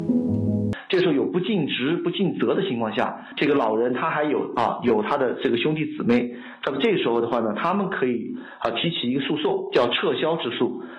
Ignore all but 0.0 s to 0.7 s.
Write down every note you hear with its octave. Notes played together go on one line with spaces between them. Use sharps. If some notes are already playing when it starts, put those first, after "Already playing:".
Already playing: E3 G#3
B3
G#2
G#3